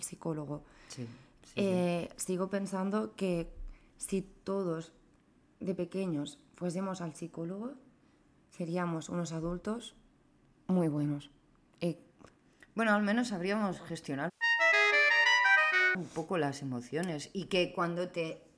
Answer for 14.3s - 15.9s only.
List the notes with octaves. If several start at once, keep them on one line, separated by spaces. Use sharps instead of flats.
A#5
E5
G#4
D5
A#5
B5
G5
D#5
F#4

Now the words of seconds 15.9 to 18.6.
un poco las emociones y que cuando te